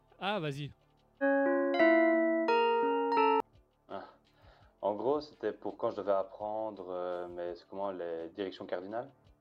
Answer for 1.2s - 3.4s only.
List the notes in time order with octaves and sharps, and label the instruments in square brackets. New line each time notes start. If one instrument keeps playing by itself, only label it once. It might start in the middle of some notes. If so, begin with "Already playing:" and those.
Already playing: [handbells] C#4 C#5
F4
F5
A#3 E4 E5
A#3
G#4 A#4 A#5
C#4
A#5
C#4 A4 A5